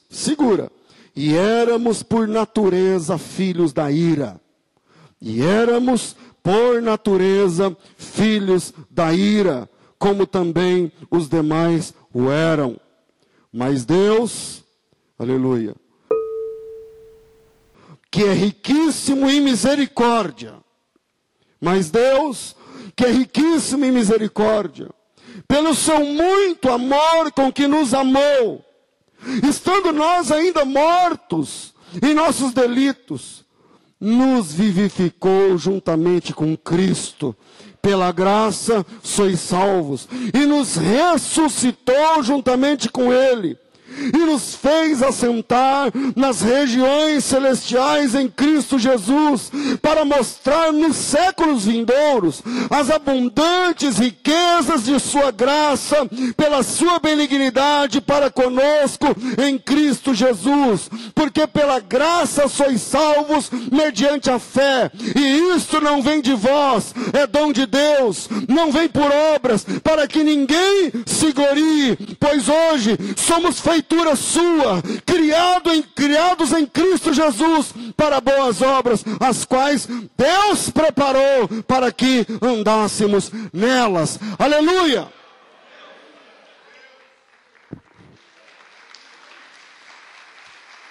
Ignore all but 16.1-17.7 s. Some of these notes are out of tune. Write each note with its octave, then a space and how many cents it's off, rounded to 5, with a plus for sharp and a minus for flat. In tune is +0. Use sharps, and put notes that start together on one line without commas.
A4 +15